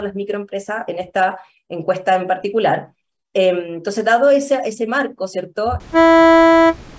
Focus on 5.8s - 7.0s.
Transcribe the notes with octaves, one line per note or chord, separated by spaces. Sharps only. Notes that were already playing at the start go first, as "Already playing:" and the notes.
E4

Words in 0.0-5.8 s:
las microempresas en esta encuesta en particular. Em, entonces, dado ese, ese marco, ¿cierto?